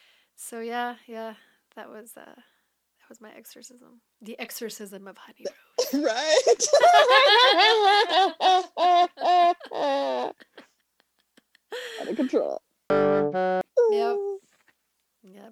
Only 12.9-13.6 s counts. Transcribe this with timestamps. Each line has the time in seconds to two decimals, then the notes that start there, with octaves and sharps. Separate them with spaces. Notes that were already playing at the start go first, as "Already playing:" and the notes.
Already playing: D3 G3
13.34 F#3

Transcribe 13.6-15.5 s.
Yep. Yeah.